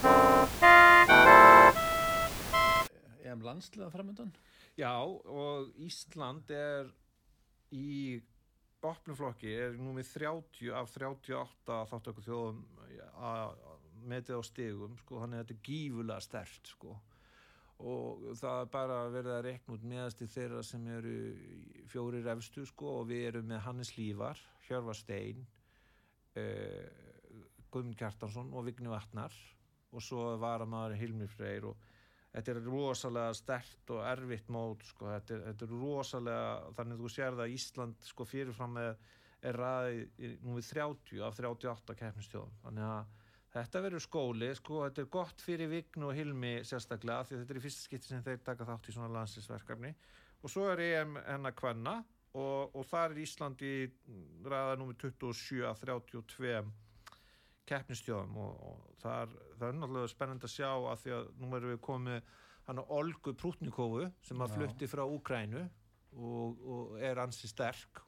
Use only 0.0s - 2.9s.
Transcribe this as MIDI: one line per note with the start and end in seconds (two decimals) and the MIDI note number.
0.03 0.43 42
0.03 0.43 50
0.03 0.43 60
0.62 1.03 65
0.62 1.03 75
0.62 1.03 77
1.08 1.24 47
1.08 1.24 52
1.08 1.24 57
1.08 1.24 78
1.08 1.24 79
1.25 1.69 46
1.25 1.69 55
1.25 1.69 64
1.25 1.69 69
1.25 1.69 72
1.75 2.26 76
2.53 2.80 76
2.53 2.80 84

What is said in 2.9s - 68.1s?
EM landsliða framöndan? Já, og Ísland er í opnuflokki er nú með 30 af 38 þáttöku þjóðum að metið á stegum sko, þannig að þetta er gífulega stert sko og það er bara verið að rekna út meðast í þeirra sem eru fjórir efstu sko og við erum með Hannes Lívar, Hjörvar Stein uh, Guðmund Kjartansson og Vigni Vatnar og svo var að maður Hilmi Freyr og þetta er rosalega stert og erfitt mót sko, þetta er, þetta er rosalega þannig að þú sér það að Ísland sko fyrirfram með er ræði nú við 30 af 38 keppnistjóðum þannig að þetta verður skóli sko, þetta er gott fyrir Vign og Hilmi sérstaklega því þetta er í fyrsta skipti sem þeir taka þátt í svona landsinsverkefni og svo er EM hennar kvanna og, og þar er Ísland í ræða nú við 27 af 32 keppnistjóðum og, og það er, það er náttúrulega spennend að sjá að því að nú erum við komið hann á Olgu Prútnikovu sem að flutti frá Úkrænu og, og er ansi sterk.